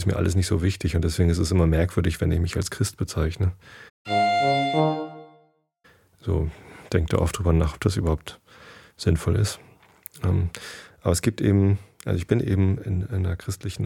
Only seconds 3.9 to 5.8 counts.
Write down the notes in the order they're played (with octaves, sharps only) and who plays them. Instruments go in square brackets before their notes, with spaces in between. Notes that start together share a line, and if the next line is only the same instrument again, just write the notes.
[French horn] G#2 [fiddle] F5
[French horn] C#3
D#3